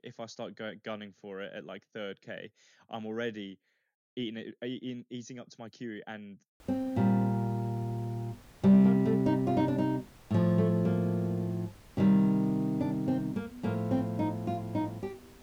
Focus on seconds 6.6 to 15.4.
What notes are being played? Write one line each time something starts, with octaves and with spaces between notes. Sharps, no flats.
C4
A#2 G3
C3 G3 C4
A#3
A3
D#4
F4
D#4
D4
D#4
A2 F3
A3
A#3
C3 D#3 G3
D4
C4
A#3
A2 F3 A#3
C4
D#4
F4
D#4
G4